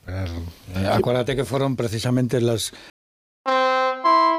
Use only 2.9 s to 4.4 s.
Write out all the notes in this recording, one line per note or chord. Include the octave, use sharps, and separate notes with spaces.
C4
E4 C6